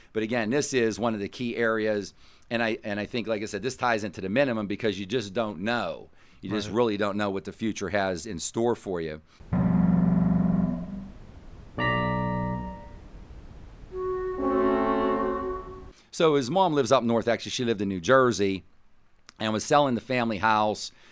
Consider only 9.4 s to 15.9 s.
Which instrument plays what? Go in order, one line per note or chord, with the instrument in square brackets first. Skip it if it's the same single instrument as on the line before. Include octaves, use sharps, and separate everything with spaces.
[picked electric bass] F3 G3 B3
[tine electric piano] B1 D5 A#5 B6
[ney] F#4
[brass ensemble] A3 C4 C#4 [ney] F#4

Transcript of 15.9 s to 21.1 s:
So his mom lives up north. Actually, she lived in New Jersey, and was selling the family house,